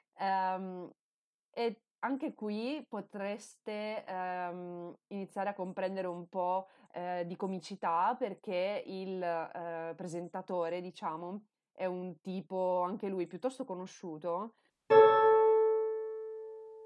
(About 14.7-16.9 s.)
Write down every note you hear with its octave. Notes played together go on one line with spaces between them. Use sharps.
A4 C#5 E6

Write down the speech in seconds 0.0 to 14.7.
um, e anche qui potreste um, iniziare a comprendere un po' uh, di comicità perché il uh, presentatore, diciamo, è un tipo anche lui piuttosto conosciuto.